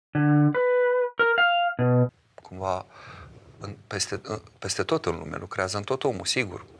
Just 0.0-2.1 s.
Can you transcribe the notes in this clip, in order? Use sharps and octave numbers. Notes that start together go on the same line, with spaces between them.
D3
B4
A#4
F5
B2